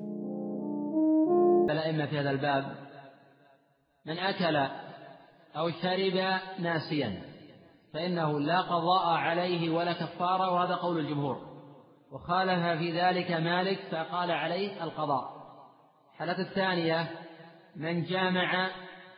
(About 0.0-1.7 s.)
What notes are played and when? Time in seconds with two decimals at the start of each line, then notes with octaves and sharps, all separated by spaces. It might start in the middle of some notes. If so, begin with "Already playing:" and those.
Already playing: D3 F3 G#3
0.23 C4
0.58 D4
0.92 D#4
1.27 D3 F3 G#3 F4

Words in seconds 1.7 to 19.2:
الأئمة في هذا الباب. من أكل أو شرب ناسيا فإنه لا قضاء عليه ولا كفارة وهذا قول الجمهور. وخالف في ذلك مالك فقال عليه القضاء. الحالة الثانية من جامع